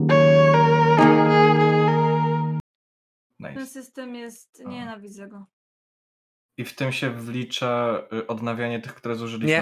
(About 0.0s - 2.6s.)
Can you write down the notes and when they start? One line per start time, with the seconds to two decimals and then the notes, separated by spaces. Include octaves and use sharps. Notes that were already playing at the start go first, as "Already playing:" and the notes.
Already playing: D#2 C#3 F#3 A#3
0.09 C#5
0.54 A#4
0.98 D#3 A#3 D#4 G#4
1.28 G#4
1.58 G#4
1.88 A#4